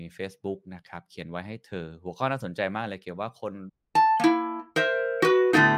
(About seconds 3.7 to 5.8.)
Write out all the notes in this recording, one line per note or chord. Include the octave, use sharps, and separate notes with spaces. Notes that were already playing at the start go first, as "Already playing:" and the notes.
A5
A#3 E4
A#4 C5 E5
F#4 B4
A2 D3 A3 B3 D#4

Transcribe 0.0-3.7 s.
Facebook นะครับ เขียนไว้ให้เธอ หัวข้อน่าสนใจมากเลยเกี่ยวว่าคน